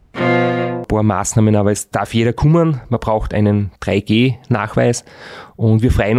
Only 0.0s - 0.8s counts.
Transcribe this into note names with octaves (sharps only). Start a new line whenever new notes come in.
B2 F3